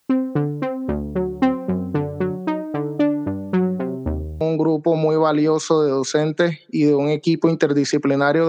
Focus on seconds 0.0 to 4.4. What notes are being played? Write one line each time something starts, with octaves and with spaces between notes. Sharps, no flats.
C4
D3
C4
D2
F#3
C4
F#2
D3
F#3
D#4
D3
D4
G2
F#3
C3
D#2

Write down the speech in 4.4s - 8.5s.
un grupo muy valioso de docentes y de un equipo interdisciplinario